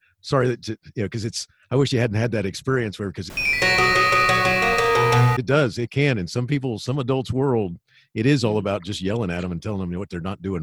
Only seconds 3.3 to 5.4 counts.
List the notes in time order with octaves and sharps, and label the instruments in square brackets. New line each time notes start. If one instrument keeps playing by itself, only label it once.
[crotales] D#7
D7
B6
[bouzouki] F#3 [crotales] A#6
[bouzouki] F#3 [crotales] D#6
[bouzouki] F#3 [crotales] D#6
[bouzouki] F#3 [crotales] D#6
[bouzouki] F#3
F#3
A#3
A#3
B2
B2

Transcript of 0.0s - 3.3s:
sorry that you know because it's i wish you hadn't had that experience where because